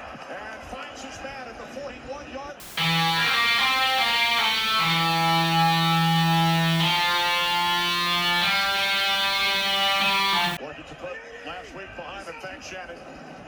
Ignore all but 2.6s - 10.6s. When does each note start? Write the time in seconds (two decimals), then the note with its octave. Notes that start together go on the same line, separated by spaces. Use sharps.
2.78 E3
3.18 A#3
3.27 C4
3.34 A#3
3.59 C4
3.98 A#3
4.38 A3
4.79 E3
6.80 F3
8.41 G3
10.01 G3
10.33 F3